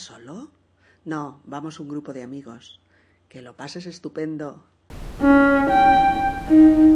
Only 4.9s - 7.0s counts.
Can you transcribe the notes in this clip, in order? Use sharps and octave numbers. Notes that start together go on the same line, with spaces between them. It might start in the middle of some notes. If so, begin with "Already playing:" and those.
C#4
G5
D#4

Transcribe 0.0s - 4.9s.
solo? No, vamos un grupo de amigos. Que lo pases estupendo.